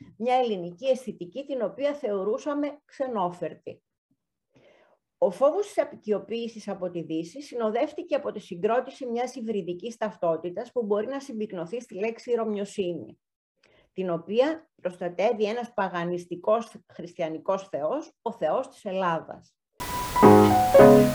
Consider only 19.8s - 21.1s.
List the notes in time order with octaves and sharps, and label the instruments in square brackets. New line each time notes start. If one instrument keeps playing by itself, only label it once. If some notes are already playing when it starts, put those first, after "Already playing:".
Already playing: [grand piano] B5
B5
[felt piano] G#2 G#3 D#4 F#4 [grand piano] G#5
[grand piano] F#5
C#5
[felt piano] C#3 G#3 B3 [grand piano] D#5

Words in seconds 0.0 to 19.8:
μια ελληνική αισθητική την οποία θεωρούσαμε ξενόφερτη. Ο φόβος της απεικιοποίησης από τη Δύση συνοδεύτηκε από τη συγκρότηση μιας υβριδικής ταυτότητας που μπορεί να συμπυκνωθεί στη λέξη ρωμιοσύνη την οποία προστατεύει ένας παγανιστικός χριστιανικός θεός, ο θεός της Ελλάδας,